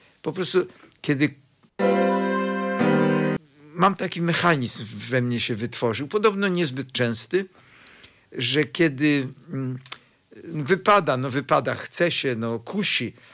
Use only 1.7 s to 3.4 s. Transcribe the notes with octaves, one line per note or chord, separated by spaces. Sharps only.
G3 C4 F4 B4
C5
B4
C5
D#3 G3 B3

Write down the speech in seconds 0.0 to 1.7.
po prostu, kiedy